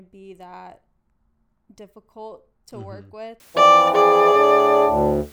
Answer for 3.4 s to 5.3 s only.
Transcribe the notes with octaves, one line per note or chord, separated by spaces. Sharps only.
F2 E3 D5
G#4 D5
A2 D4
D2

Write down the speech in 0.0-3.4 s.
be that difficult to work with.